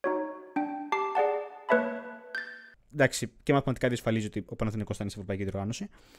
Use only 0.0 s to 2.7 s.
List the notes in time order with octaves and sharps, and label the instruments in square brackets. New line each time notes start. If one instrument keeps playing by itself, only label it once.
[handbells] D#4 F#4 C#5
D4 G5
G4 A5 D6 C7
G#4 D5 F#5 A5
A#3 B4 C#5 E5 A5 B5
G6 A6